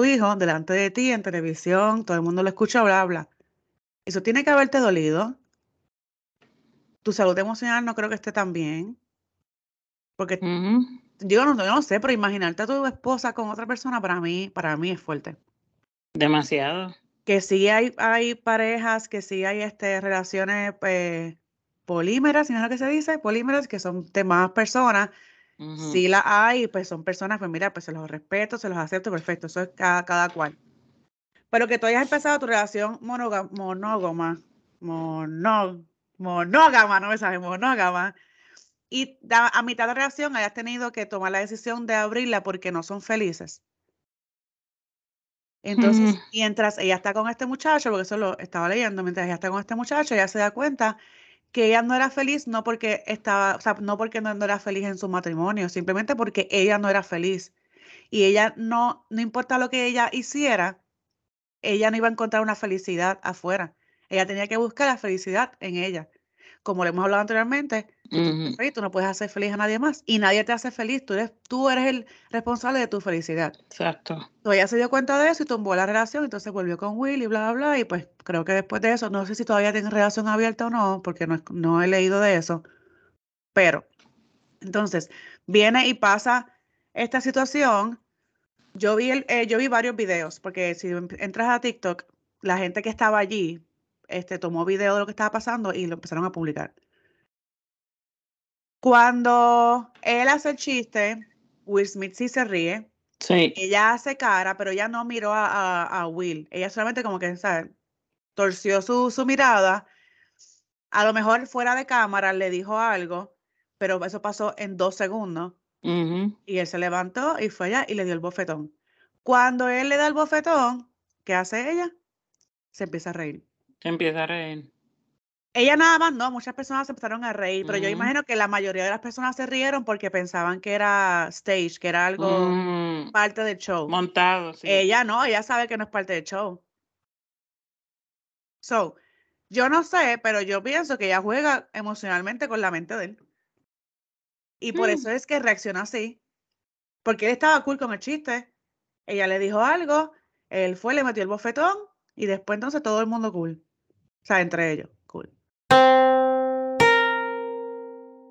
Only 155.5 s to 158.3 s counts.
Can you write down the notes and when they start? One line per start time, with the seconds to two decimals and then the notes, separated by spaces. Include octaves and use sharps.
155.71 C4
156.80 A#4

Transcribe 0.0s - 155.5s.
hijo, delante de ti en televisión, todo el mundo lo escucha, bla, bla. Eso tiene que haberte dolido tu salud emocional no creo que esté tan bien. Porque yo no, no sé, pero imaginarte a tu esposa con otra persona para mí, para mí es fuerte. Demasiado. Que sí hay, hay parejas, que sí hay este, relaciones pues, polímeras, si no es lo que se dice, polímeras, que son de más personas. Sí la hay, pues son personas, pues mira, pues se los respeto, se los acepto, perfecto, eso es cada, cada cual. Pero que tú hayas empezado tu relación monógama, monógama, monógama, monógama, no me sabe, monógama, y a mitad de reacción hayas tenido que tomar la decisión de abrirla porque no son felices. Entonces, mientras ella está con este muchacho, porque eso lo estaba leyendo, mientras ella está con este muchacho, ella se da cuenta que ella no era feliz, no porque estaba, o sea, no porque no, no, era feliz en su matrimonio, simplemente porque ella no era feliz. Y ella no, no importa lo que ella hiciera, ella no iba a encontrar una felicidad afuera. Ella tenía que buscar la felicidad en ella. Como le hemos hablado anteriormente, tú, no puedes hacer feliz a nadie más y nadie te hace feliz. Tú eres, tú eres el responsable de tu felicidad. Exacto. Entonces ella se dio cuenta de eso y tumbó la relación, entonces volvió con Will y bla, bla, bla. Y pues creo que después de eso, no sé si todavía tiene relación abierta o no, porque no, no he leído de eso. Pero, entonces, viene y pasa esta situación. Yo vi, el, eh, yo vi varios videos, porque si entras a TikTok, la gente que estaba allí, este, tomó video de lo que estaba pasando y lo empezaron a publicar. Cuando él hace el chiste, Will Smith sí se ríe. Sí. Ella hace cara, pero ella no miró a, Will. Ella solamente como que, ¿sabes? Torció su, su mirada. A lo mejor fuera de cámara le dijo algo, pero eso pasó en dos segundos. Y él se levantó y fue allá y le dio el bofetón. Cuando él le da el bofetón, ¿qué hace ella? Se empieza a reír. Empieza a reír. Ella nada más no, muchas personas se empezaron a reír, pero yo imagino que la mayoría de las personas se rieron porque pensaban que era stage, que era algo parte del show. Montado, sí. Ella no, ella sabe que no es parte del show. So, yo no sé, pero yo pienso que ella juega emocionalmente con la mente de él. Y por mm. eso es que reacciona así. Porque él estaba cool con el chiste. Ella le dijo algo, él fue, le metió el bofetón y después entonces todo el mundo cool. O sea, entre ellos, cool.